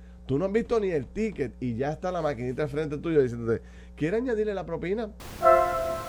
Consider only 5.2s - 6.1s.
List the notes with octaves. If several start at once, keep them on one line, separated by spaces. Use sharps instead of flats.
F4 C5 E5